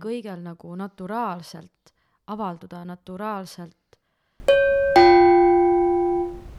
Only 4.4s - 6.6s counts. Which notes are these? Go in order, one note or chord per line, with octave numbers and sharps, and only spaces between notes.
C#5
F4 G5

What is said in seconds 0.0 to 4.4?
kõigel nagu naturaalselt avalduda, naturaalselt